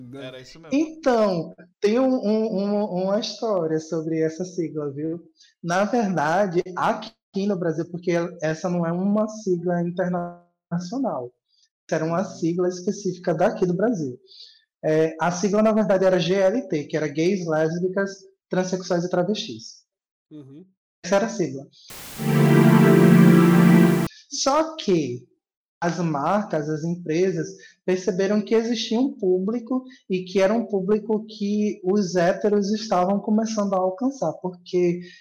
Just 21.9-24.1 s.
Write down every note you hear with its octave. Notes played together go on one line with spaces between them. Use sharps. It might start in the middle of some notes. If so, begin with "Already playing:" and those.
D3 F3 A3 A#3 E4 G4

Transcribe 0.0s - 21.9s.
né? Era isso mesmo. Então, tem um- um- um- uma história sobre essa sigla, viu? Na verdade, aqui no Brasil, porque essa não é uma sigla internacional, era uma sigla específica daqui do Brasil. É, a sigla, na verdade, era GLT, que era gays, lésbicas, transexuais e travestis. Uhum. Essa era a sigla.